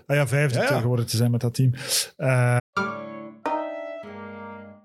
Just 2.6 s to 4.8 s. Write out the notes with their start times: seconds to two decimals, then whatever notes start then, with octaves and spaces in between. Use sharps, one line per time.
2.77 A2 D3 G3 A3 C#5 D6 F6
3.46 D4 D#4 E5 G5
4.03 G2 G#3 A#3